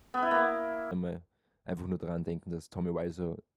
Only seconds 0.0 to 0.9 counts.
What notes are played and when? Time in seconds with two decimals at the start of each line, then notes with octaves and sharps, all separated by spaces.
0.14 B3
0.22 E4
0.31 A#3